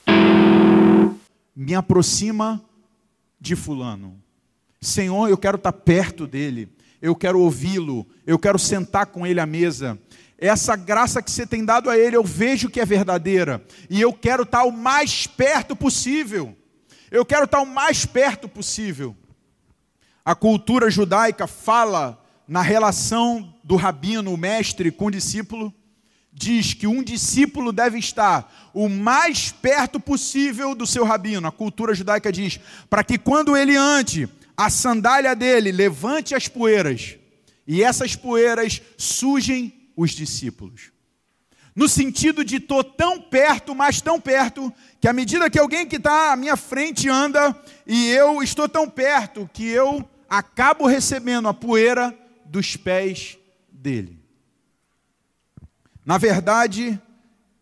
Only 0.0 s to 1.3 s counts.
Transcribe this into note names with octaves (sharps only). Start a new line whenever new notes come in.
F#3 G#3 E4